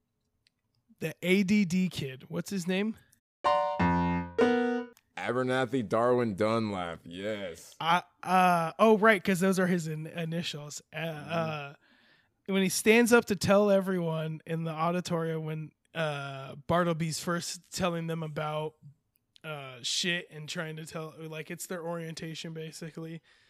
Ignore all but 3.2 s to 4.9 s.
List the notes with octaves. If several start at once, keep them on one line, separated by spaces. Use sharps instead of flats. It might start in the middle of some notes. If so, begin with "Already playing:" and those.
D5 F#5 A#5 C6
F2
B3 A#4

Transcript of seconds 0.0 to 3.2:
the ADD kid, what's his name?